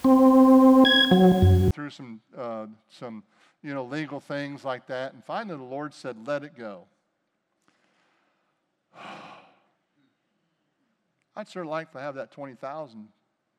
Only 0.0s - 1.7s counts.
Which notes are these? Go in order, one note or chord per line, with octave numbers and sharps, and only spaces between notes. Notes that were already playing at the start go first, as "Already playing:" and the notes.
C4
G#6
F#3
F#2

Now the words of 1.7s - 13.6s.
through some uh, some you know legal things like that, and finally the Lord said, "Let it go." I'd sure like to have that twenty thousand.